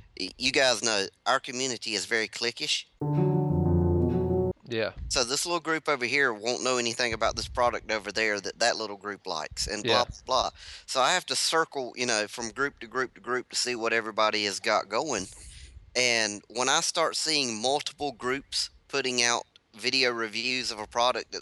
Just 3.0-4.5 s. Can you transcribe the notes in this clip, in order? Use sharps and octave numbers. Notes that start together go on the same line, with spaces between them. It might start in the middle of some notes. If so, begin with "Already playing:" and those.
D3
F#3
F#3
F2
F2
F2
B2
F#3
F#3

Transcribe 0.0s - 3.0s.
you guys know our community is very cliquish.